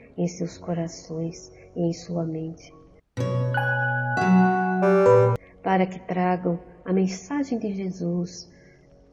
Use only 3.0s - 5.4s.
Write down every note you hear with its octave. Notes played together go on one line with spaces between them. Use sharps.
B2 C#5
G#5 F#6
F#3 F#4 E5
G3
A#2 B4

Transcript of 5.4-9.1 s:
para que tragam a mensagem de Jesus